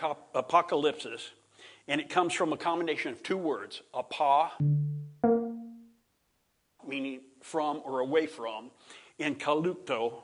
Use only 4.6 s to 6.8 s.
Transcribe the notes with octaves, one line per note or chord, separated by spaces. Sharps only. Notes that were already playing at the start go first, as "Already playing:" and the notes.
Already playing: D3
A#3